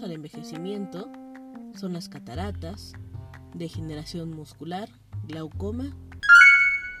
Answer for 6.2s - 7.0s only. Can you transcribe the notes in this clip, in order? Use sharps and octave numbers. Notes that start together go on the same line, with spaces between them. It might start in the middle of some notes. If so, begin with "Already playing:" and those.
G#6
F6
F#6
C#7